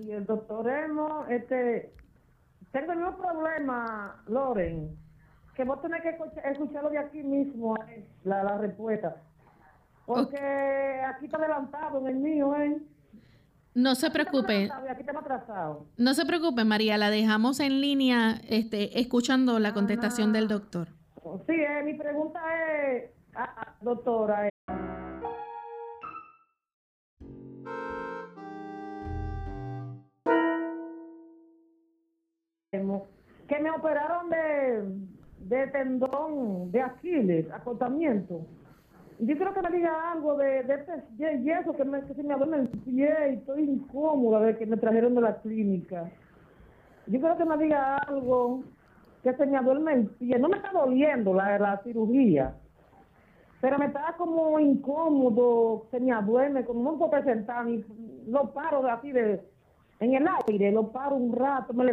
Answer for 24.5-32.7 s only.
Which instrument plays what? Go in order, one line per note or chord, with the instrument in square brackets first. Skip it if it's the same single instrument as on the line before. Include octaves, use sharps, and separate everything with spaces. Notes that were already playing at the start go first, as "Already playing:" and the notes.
[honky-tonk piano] C2 F#3 G3 F#5
A#4 G#5
D#6 E6 E7
[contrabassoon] F#1 [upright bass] C3
[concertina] A4 A#4 C5
[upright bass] F3
[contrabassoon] G#2 [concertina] G4
[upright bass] E1 A#2
[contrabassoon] G2 [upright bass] B2
[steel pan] E4 A#4 B4